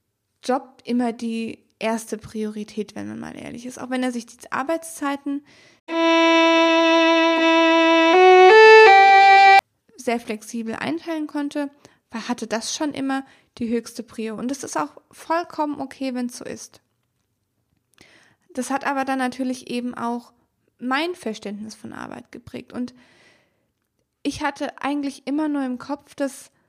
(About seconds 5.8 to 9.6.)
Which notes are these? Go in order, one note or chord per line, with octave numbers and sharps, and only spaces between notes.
E4
E4
F#4
A4
G4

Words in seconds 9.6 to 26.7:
sehr flexibel einteilen konnte, hatte das schon immer die höchste Prio. Und es ist auch vollkommen okay, wenn es so ist. Das hat aber dann natürlich eben auch mein Verständnis von Arbeit geprägt. Und ich hatte eigentlich immer nur im Kopf, dass